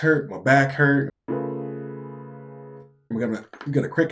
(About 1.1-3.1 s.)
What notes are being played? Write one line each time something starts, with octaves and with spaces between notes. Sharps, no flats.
C#3 A3 F4 G#4 A#4 B4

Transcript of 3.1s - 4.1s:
I'm gonna got a crick